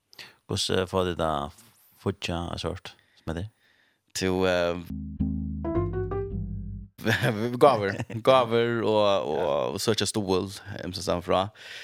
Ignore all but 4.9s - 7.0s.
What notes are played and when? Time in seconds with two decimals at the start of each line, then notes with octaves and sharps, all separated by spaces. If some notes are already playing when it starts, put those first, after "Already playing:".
Already playing: D#2 D#3 G#3 C4
5.20 D#2 D#3 G#3 C4
5.64 E4
5.74 G#1 G2 E3 F4
5.93 F#4
6.11 G4
6.30 G#1 G2 E3